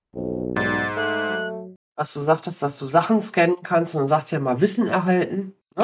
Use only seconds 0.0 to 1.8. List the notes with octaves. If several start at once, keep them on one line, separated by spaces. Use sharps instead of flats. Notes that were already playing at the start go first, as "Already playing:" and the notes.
B1 F2
G#2 G3 A6
A3 F#6
F#3